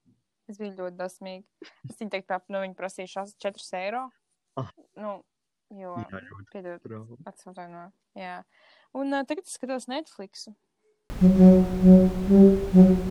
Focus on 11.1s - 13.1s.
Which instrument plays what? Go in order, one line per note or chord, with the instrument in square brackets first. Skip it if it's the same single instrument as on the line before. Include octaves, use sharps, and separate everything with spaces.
[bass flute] F#3
F#3
F#3
G3
F#3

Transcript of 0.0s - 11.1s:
Es biju ļoti dusmīga. Es viņu teikt, pap, nu, viņi prasīja šās 4 eiro. Ah. Nu, jo, piedod, bravo. atsimtājumā. Jā. Un uh, tagad es skatos Netflix.